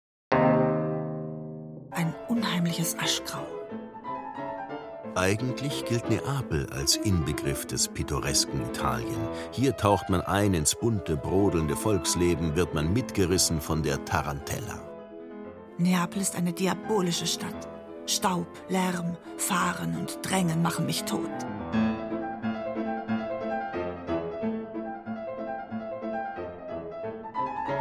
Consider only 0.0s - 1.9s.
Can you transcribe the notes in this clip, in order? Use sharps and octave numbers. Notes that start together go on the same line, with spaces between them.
D#2 C3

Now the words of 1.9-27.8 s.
ein unheimliches Aschgrau. Eigentlich gilt Neapel als Inbegriff des pittoresken Italien. Hier taucht man ein ins bunte, brodelnde Volksleben, wird man mitgerissen von der Tarantella. Neapel ist eine diabolische Stadt. Staub, Lärm, Fahren und Drängen machen mich tot.